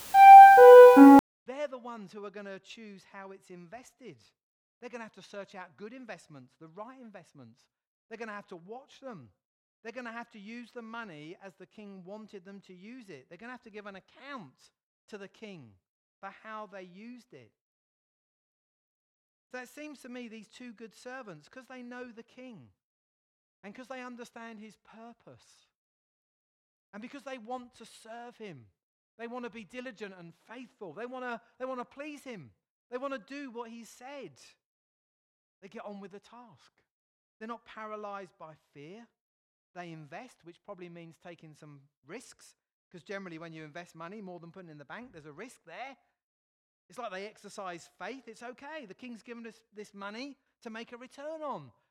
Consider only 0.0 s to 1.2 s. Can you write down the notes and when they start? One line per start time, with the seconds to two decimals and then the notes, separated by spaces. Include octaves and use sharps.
0.14 G5
0.57 B4
0.96 C#4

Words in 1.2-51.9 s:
They're the ones who are going to choose how it's invested. They're going to have to search out good investments, the right investments. They're going to have to watch them. They're going to have to use the money as the king wanted them to use it. They're going to have to give an account to the king for how they used it. So it seems to me these two good servants, because they know the king and because they understand his purpose and because they want to serve him, they want to be diligent and faithful, they want to, they want to please him, they want to do what he said. They get on with the task. They're not paralyzed by fear. They invest, which probably means taking some risks because generally, when you invest money more than putting in the bank, there's a risk there. It's like they exercise faith. It's okay. The king's given us this money to make a return on.